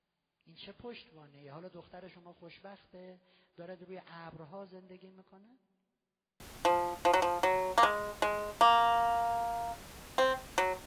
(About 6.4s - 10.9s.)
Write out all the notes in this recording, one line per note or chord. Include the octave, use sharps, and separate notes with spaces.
F3
F3
F#3
F3
F#3
A#3
G#3
G#3
A#3
C4
F#3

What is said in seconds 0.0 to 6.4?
این چه پشتوانه حالا دختر شما خوشبخته داره روی ابرها زندگی می‌کنه؟